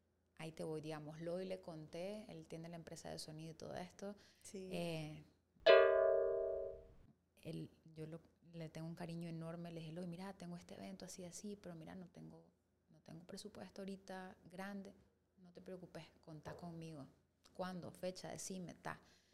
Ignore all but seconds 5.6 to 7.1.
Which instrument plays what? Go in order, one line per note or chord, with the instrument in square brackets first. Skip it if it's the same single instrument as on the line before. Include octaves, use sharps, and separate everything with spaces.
[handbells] G4 A4 A#4 C#5 D#5 E5